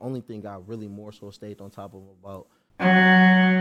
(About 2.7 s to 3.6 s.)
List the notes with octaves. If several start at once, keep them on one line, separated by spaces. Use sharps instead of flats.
F#3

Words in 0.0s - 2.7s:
only thing I really more so stayed on top of him about